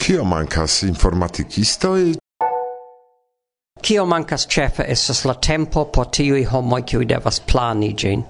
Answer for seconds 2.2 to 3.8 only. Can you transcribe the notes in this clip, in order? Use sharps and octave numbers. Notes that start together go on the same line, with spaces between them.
B4 F#5 A5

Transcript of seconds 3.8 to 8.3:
Kio mankas ĉefe estas la tempo por tiuj homoj kiuj devas plani ĝin.